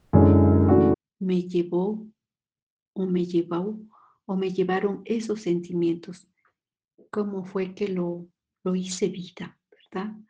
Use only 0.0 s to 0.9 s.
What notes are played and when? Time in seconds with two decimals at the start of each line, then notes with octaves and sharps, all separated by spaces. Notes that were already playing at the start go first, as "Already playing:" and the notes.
0.13 F#2 D3 G#3 C#4 E4
0.68 C#3 E3 A3 D4 F#4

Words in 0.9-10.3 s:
me llevó o me llevó o me llevaron esos sentimientos? ¿Cómo fue que lo, lo hice vida, verdad?